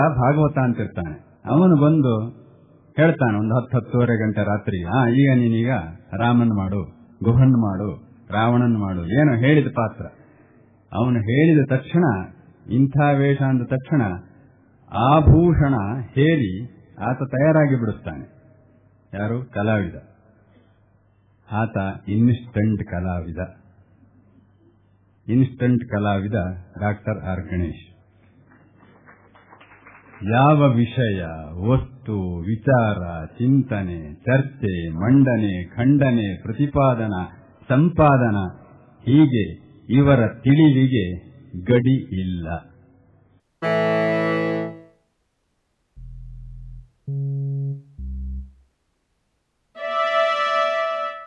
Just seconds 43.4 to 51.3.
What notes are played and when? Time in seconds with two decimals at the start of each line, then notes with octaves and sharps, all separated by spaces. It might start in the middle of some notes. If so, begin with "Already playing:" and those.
43.63 A2 E3
45.97 E1
47.07 C#3
47.98 C2
49.79 D5 E5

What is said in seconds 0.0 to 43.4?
ಭಾಗವತ ಅಂತಿರ್ತಾನೆ. ಅವನು ಬಂದು ಹೇಳ್ತಾನೆ, ಒಂದು ಹತ್ತು, ಹತ್ತುವರೆ ಗಂಟೆ ರಾತ್ರಿ, ಆ, ಈಗ ನೀನೀಗ ರಾಮನ್ ಮಾಡು, ಗುಹನ್ ಮಾಡು, ರಾವಣನ್ ಮಾಡು, ಏನೋ ಹೇಳಿದ ಪಾತ್ರ. ಅವನು ಹೇಳಿದ ತಕ್ಷಣ, ಇಂಥ ವೇಷ ಅಂದ ತಕ್ಷಣ ಆಭೂಷಣ ಹೇರಿ ಆತ ತಯಾರಾಗಿ ಬಿಡುತ್ತಾನೆ ಯಾರು? ಕಲಾವಿದ. ಆತ ಇನ್ಸ್ಟಂಟ್ ಕಲಾವಿದ. ಇನ್ಸ್ಟಂಟ್ ಕಲಾವಿದ ಡಾಕ್ಟರ್ ಆರ್ ಗಣೇಶ್. ಯಾವ ವಿಷಯ, ವಸ್ತು, ವಿಚಾರ, ಚಿಂತನೆ, ಚರ್ಚೆ, ಮಂಡನೆ, ಖಂಡನೆ, ಪ್ರತಿಪಾದನ, ಸಂಪಾದನ, ಹೀಗೆ ಇವರ ತಿಳಿವಿಗೆ ಗಡಿ ಇಲ್ಲ.